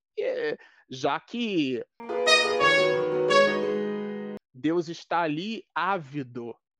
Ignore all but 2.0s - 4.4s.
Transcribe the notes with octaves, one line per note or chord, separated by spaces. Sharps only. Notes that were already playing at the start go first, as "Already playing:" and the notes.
Already playing: A#3
F4 G#4 B4
A#3 D#5
F4 G#4 B4
D#3 C#5
F#3 B3 F#4
D#3
F#3 B3 F#4
G#3 C#5
D#4 F#4 B4
G#3